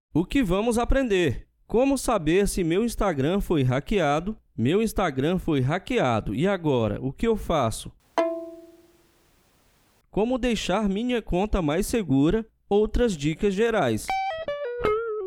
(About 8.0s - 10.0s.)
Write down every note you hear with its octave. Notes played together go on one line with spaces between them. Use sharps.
E4 F4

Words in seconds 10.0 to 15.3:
Como deixar minha conta mais segura? Outras dicas gerais.